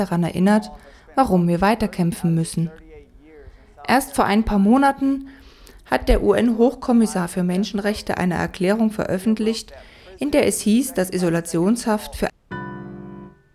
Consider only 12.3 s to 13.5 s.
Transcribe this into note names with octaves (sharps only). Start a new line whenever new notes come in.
C2 D3 F3 B5 F#6 A6